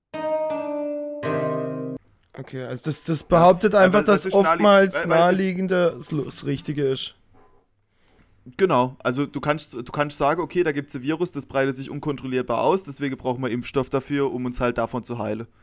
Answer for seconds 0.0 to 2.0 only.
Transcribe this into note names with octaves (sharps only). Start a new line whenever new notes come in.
D#4
D4
C3 D#3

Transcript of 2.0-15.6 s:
Okay, also das, das behauptet ja, einfach, dass oftmals naheliegend, Naheliegende das, das Richtige ist. Genau, also du kannst, du kannst sagen, okay, da gibt es ein Virus, das breitet sich unkontrollierbar aus, deswegen brauchen wir Impfstoff dafür, um uns halt davon zu heilen.